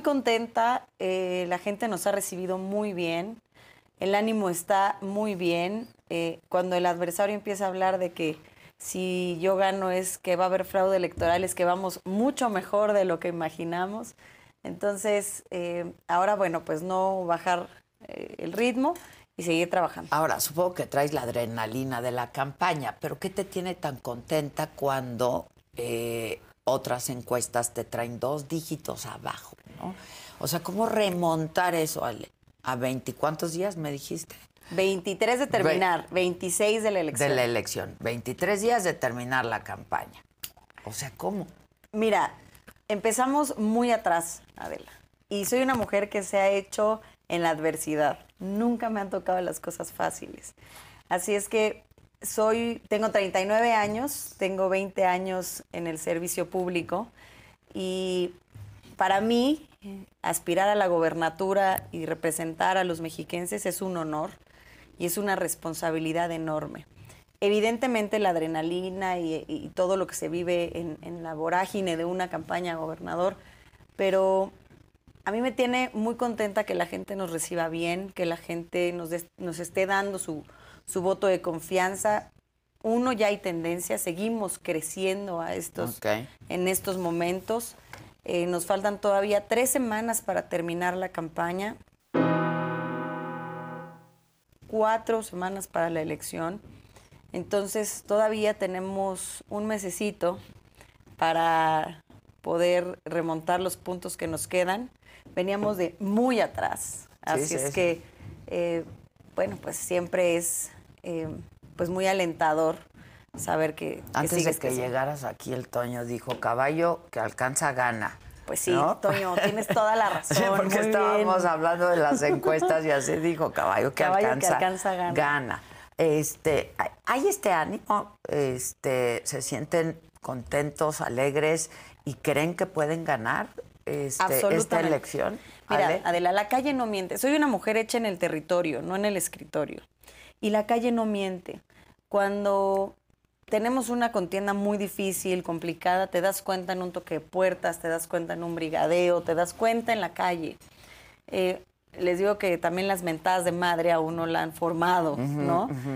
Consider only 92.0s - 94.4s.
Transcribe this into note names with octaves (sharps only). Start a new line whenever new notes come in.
B2 E3 C4 D#4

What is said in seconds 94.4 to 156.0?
cuatro semanas para la elección. Entonces todavía tenemos un mesecito para poder remontar los puntos que nos quedan. Veníamos de muy atrás, Sí, así sí, es sí. que, eh, bueno, pues siempre es eh, pues muy alentador saber que, que Antes de que creciendo. llegaras aquí, el Toño dijo, caballo que alcanza gana. Pues sí, ¿no? Toño, tienes toda la razón. Sí, porque muy estábamos bien. hablando de las encuestas y así dijo, caballo que, Caballo que alcanza, alcanza gana. gana. Este, hay- este ánimo, este, se sienten contentos, alegres y creen que pueden ganar este, esta elección. Mira, Ale? Adela, la calle no miente. Soy una mujer hecha en el territorio, no en el escritorio. Y la calle no miente. Cuando tenemos una contienda muy difícil, complicada, te das cuenta en un toque de puertas, te das cuenta en un brigadeo, te das cuenta en la calle. Eh, les digo que también las mentadas de madre a uno la han formado, ¿no?